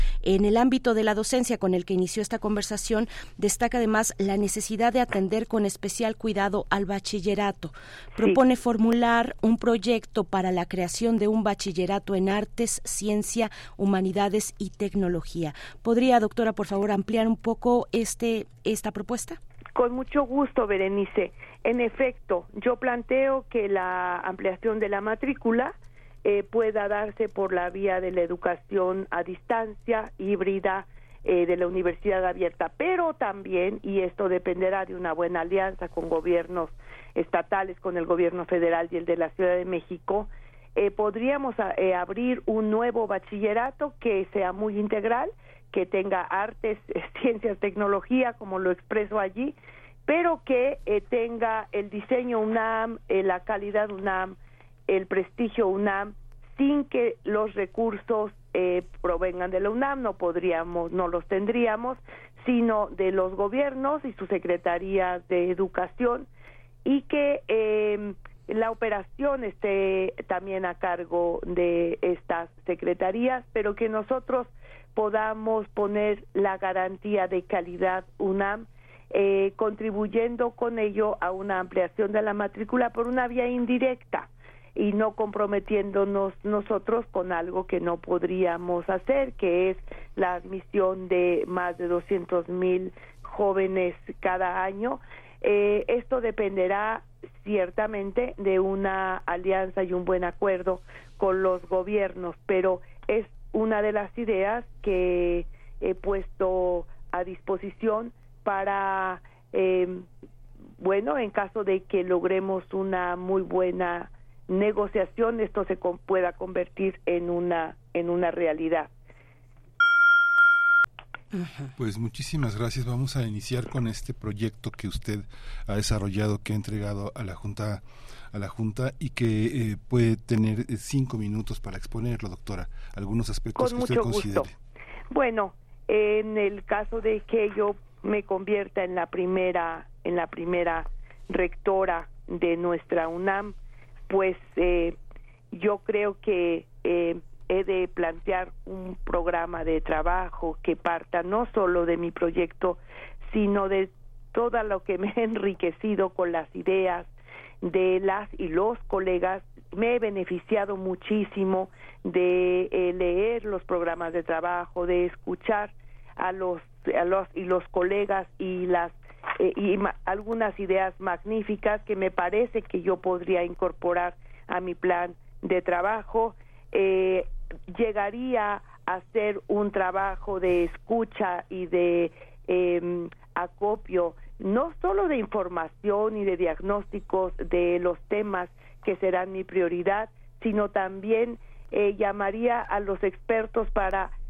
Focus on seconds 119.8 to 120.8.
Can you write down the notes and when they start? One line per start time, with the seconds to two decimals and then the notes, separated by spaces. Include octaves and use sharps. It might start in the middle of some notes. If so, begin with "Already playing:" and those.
Already playing: F6
120.38 F6